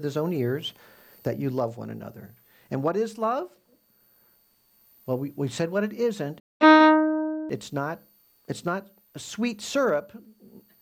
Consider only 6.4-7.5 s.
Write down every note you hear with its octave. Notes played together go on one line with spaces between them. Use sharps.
D#4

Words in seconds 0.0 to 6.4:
his own ears that you love one another. And what is love? Well, we, we said what it isn't.